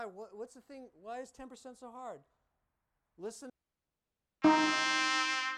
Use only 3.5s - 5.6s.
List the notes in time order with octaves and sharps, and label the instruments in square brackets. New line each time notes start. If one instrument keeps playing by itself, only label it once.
[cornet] C4 [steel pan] D#4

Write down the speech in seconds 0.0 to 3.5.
What's the thing? Why is 10% so hard? Listen